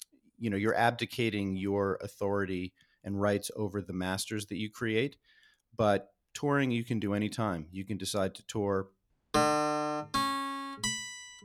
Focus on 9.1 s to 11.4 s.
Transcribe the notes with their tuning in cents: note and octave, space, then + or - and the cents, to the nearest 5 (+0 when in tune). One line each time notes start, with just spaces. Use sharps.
D3 +40
C#4 -15
B5 +0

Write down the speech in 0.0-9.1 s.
you know, you're abdicating your authority and rights over the masters that you create. But touring, you can do anytime. You can decide to tour